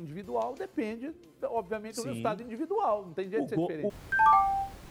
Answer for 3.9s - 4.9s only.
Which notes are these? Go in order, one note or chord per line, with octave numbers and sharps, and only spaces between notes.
G6
A5
D6
G5